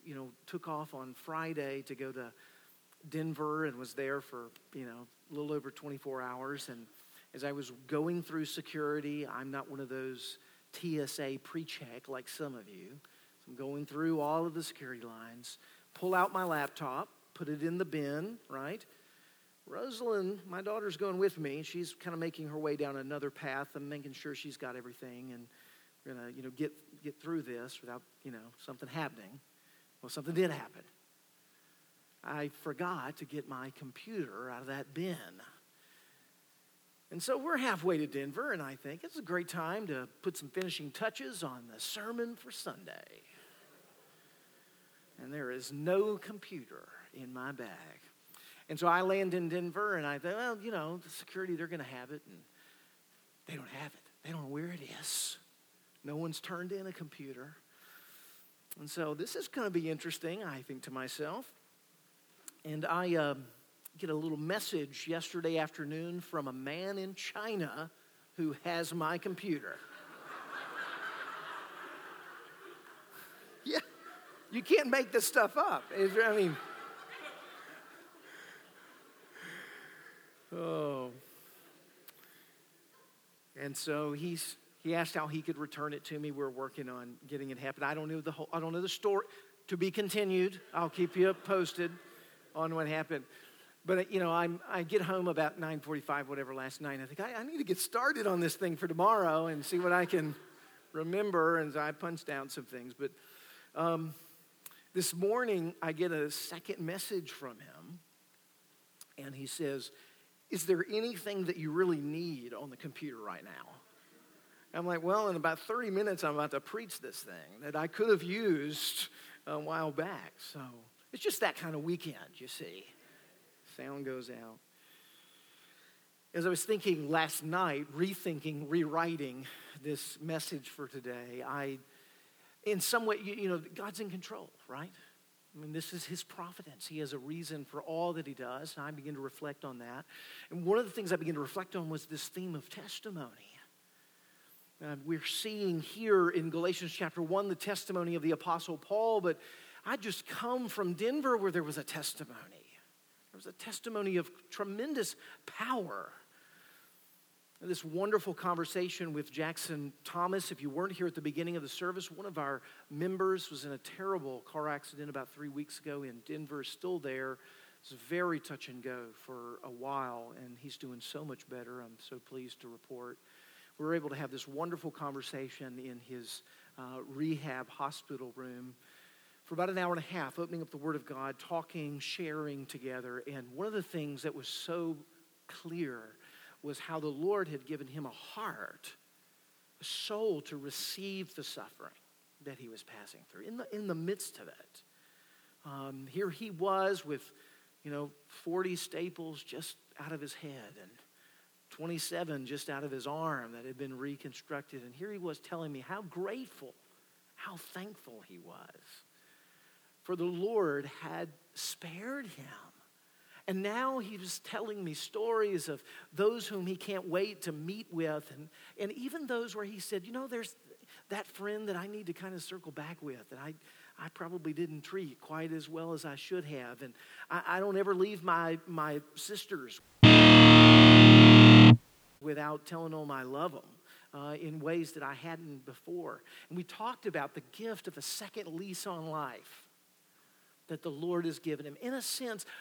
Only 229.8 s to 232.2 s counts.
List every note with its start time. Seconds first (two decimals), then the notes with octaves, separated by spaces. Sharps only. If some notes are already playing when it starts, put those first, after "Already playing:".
230.03 A#2 D#4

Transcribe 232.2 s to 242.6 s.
without telling them I love them uh, in ways that I hadn't before. And we talked about the gift of a second lease on life that the Lord has given him. In a sense,